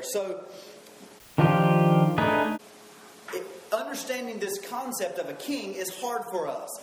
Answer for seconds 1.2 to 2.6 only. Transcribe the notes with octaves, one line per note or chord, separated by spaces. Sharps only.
D#3 F3 D4 F4 G4
A3 D4 D#4 G#4 B4